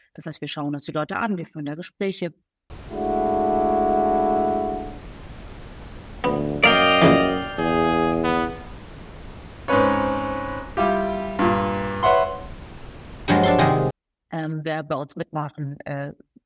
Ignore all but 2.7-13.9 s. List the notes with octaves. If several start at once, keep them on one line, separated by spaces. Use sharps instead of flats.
G#3 A3 D4 E4 F#4
D2 B3
F#2 A#3 D5 D#5 F5 G5
A#2 C#3 E3
E2 G#4
B3
G#2 C4 C#4 B4 C#5
G3 E4 F4 G4
G2 A#2
B4 C#5 E5 F#5 C6
G2 F3 F#3 G#3 A#3
D4 A4 C6
C3 D#3 G#3 G#4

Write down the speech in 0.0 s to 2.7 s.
Das heißt, wir schauen uns die Leute an, wir führen da Gespräche,